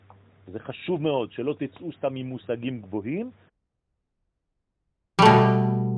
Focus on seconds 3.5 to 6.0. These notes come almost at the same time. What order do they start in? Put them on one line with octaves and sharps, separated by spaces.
G3 A3 B2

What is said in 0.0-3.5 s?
זה חשוב מאוד, שלא תצאו סתם עם מושגים גבוהים,